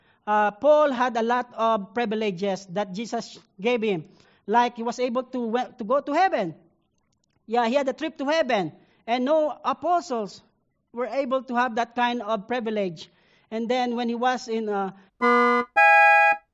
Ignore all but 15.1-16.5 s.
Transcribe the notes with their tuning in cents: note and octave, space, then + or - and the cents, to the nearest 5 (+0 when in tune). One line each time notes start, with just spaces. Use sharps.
B3 -40 B5 +45
E5 +0 G#5 -20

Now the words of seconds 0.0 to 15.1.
uh, Paul had a lot of privileges that Jesus gave him. Like he was able to, to go to heaven. Yeah, he had a trip to heaven. And no apostles were able to have that kind of privilege. And then when he was in